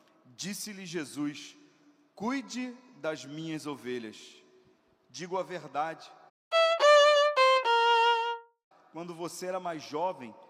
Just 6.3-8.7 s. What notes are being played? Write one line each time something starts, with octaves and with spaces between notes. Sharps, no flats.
E5
D5
C5
A#4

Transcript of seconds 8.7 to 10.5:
quando você era mais jovem,